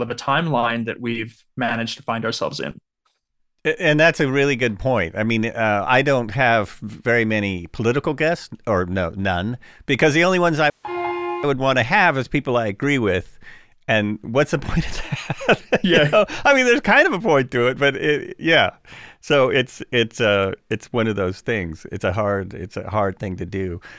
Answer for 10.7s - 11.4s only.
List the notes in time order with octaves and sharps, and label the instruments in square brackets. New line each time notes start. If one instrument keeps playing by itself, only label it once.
[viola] F4 [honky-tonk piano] G#5
[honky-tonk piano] F5
G#5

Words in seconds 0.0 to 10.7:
of a timeline that we've managed to find ourselves in and that's a really good point. I mean, uh, I don't have very many political guests, or no, none, because the only ones I